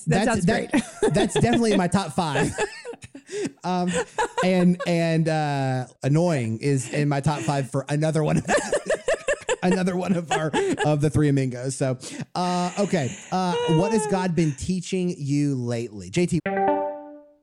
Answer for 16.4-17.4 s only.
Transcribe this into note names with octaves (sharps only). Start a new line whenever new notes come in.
G3
G4
D4